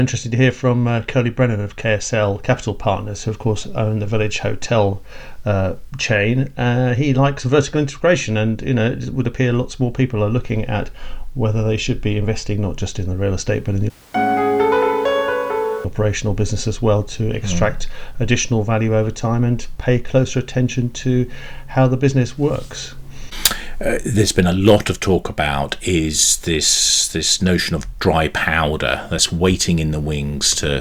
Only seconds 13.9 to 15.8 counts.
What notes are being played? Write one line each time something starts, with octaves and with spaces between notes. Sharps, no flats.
A2 G#3 C#4 F#5
G#4
A4
B4
A4
C#5
B4
A4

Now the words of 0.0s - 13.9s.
interested to hear from uh, Curly Brennan of KSL Capital Partners, who of course own the Village Hotel uh, chain. Uh, he likes vertical integration, and you know it would appear lots more people are looking at whether they should be investing not just in the real estate but in the